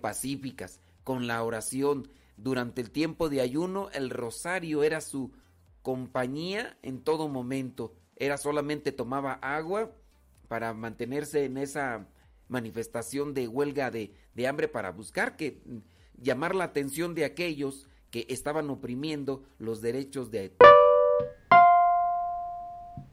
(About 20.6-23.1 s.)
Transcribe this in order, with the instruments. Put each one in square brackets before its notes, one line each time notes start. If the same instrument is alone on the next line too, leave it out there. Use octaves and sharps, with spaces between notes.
[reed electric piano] B4 D5
F5 C6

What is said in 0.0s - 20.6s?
pacíficas, con la oración. Durante el tiempo de ayuno, el rosario era su compañía en todo momento. era solamente tomaba agua para mantenerse en esa manifestación de huelga de, de hambre para buscar que llamar la atención de aquellos que estaban oprimiendo los derechos de